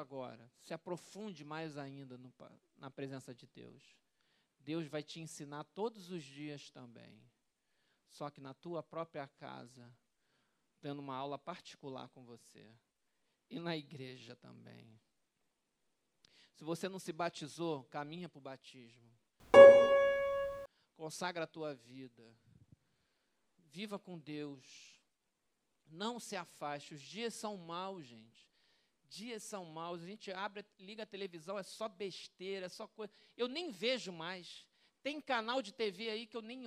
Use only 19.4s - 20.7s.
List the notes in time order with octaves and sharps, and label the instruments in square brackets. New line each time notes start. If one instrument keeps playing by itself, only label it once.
[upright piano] C#5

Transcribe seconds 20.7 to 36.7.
Consagra a tua vida viva com Deus. Não se afaste. Os dias são maus, gente. Dias são maus. A gente abre, liga a televisão, é só besteira, é só coisa. Eu nem vejo mais. Tem canal de TV aí que eu nem